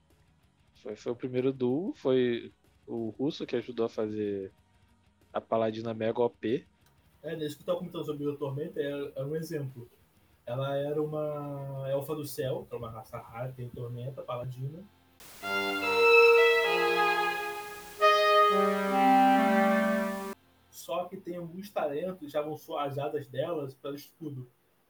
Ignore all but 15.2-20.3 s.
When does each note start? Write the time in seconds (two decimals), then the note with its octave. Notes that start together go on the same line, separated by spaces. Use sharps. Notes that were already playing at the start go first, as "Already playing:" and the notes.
15.43 G2 F5
15.84 A#4 E6
16.37 E5
16.67 F3 G#4
18.00 G#4 D#5
18.51 G3
18.87 C4
19.38 A3